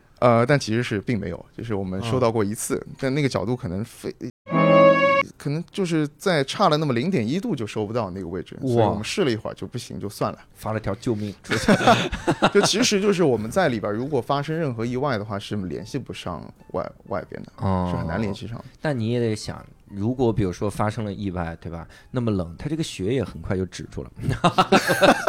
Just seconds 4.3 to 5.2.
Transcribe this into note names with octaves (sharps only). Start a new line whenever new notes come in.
E3 G#3 C4 D#4 C#5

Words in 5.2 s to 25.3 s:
可能就是在差了那么零点一度就收不到那个位置，所以我们试了一会儿就不行，就算了。发了条救命出去。就其实就是我们在里边，如果发生任何意外的话，是联系不上外外边的，哦是很难联系上的。但你也得想，如果比如说发生了意外，对吧？那么冷，它这个血也很快就止住了。